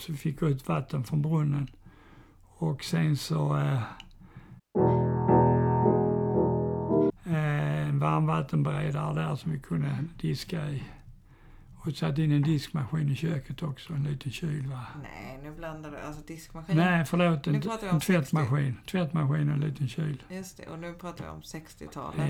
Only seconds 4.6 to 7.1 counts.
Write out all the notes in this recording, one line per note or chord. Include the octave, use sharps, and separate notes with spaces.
E2 B2 G#3
E2 B2 G#3
E2 B2 G#3
E2 B2 G#3
D#3 G3 A#3 E4